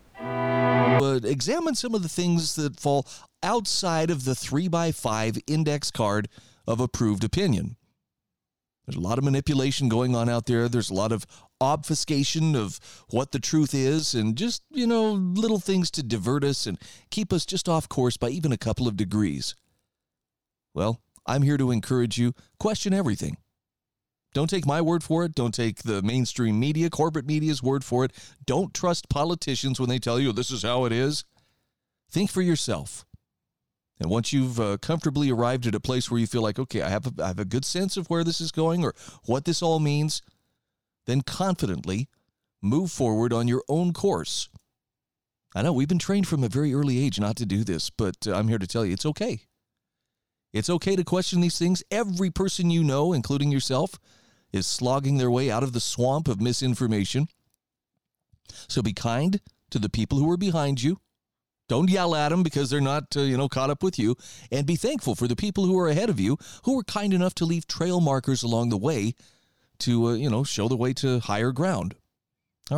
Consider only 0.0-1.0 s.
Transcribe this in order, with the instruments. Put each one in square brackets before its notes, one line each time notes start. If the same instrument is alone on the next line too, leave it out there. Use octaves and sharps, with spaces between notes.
[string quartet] B2 B3 E4 G4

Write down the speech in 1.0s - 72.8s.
uh, examine some of the things that fall outside of the 3x5 index card of approved opinion. There's a lot of manipulation going on out there. There's a lot of obfuscation of what the truth is, and just, you know, little things to divert us and keep us just off course by even a couple of degrees. Well, I'm here to encourage you question everything. Don't take my word for it. Don't take the mainstream media, corporate media's word for it. Don't trust politicians when they tell you this is how it is. Think for yourself. And once you've uh, comfortably arrived at a place where you feel like, okay, I have, a, I have a good sense of where this is going or what this all means, then confidently move forward on your own course. I know we've been trained from a very early age not to do this, but uh, I'm here to tell you it's okay. It's okay to question these things. Every person you know, including yourself, is slogging their way out of the swamp of misinformation. So be kind to the people who are behind you. Don't yell at them because they're not, uh, you know, caught up with you. And be thankful for the people who are ahead of you who were kind enough to leave trail markers along the way to, uh, you know, show the way to higher ground. All